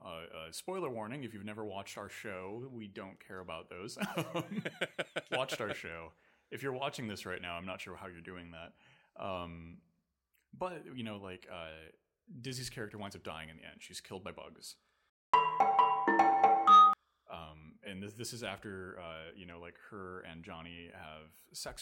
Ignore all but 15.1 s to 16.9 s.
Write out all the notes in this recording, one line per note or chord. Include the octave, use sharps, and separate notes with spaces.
B5
G5
B5
E4
G5
G5
D#6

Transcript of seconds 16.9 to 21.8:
um, and this, this is after uh, you know like her and johnny have sex